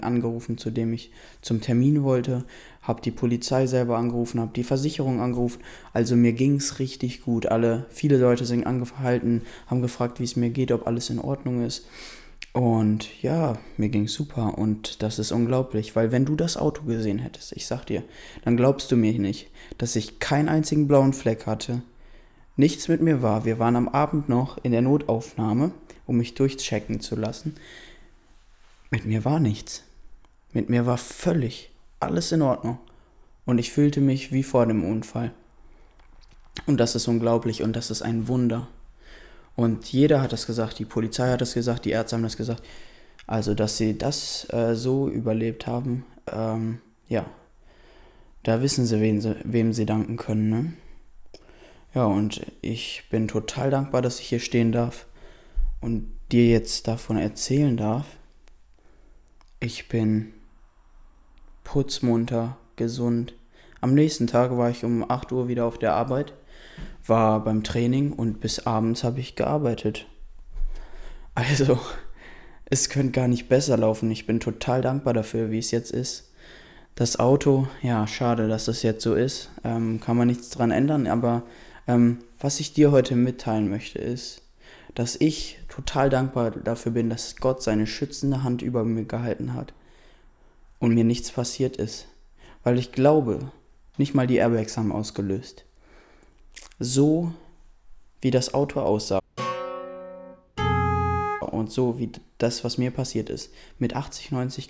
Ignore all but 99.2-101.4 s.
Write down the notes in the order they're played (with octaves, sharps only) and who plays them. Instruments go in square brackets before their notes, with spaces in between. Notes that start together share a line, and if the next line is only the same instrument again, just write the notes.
[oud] F#3 C4 C#5
[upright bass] F2 B2 [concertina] G#4 [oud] A4